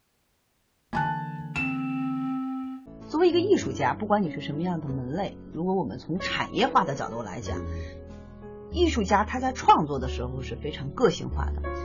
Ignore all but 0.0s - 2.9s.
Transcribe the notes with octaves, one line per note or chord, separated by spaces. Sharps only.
D3 E3 A#3 G#5 A5 F#6
C4 E7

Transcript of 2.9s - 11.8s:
作为一个艺术家，不管你是什么样的门类，如果我们从产业化的角度来讲。艺术家他在创作的时候是非常个性化的，